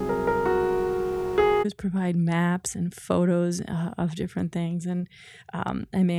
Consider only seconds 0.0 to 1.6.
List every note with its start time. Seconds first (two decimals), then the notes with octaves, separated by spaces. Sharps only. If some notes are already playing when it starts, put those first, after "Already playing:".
Already playing: C2 C3 F#3 G#4
0.09 A#4
0.27 A#4
0.46 F#4
1.38 G#4